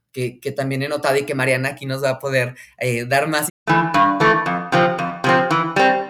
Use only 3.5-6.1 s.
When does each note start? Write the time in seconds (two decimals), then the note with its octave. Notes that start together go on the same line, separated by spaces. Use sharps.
3.67 E3 A3
3.94 G2
4.20 E3 A3
4.46 F2
4.72 C3 F3 C4
4.99 F2
5.24 C3 F3 C4
5.51 E3
5.76 G3 C4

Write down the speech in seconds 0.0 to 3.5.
que, también he notado y que Mariana aquí nos va a poder eh, dar más